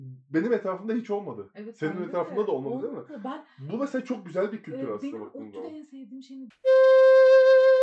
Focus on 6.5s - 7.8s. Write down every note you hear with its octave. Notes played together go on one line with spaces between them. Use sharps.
C5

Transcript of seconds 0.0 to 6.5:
Benim etrafımda hiç olmadı. Evet, Senin etrafında da olmadı değil mi? olmadı. Ben Bu mesela çok güzel bir kültür Ee, aslında benim baktığın en sevdiğim şey ne